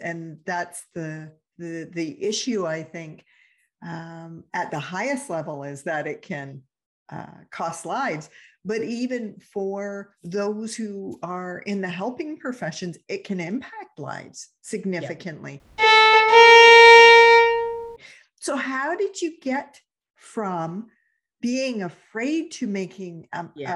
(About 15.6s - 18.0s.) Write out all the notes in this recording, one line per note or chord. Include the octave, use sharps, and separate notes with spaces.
A4
A#4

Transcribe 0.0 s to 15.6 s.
And that's the the the issue I think um, at the highest level is that it can uh, cost lives. But even for those who are in the helping professions, it can impact lives significantly.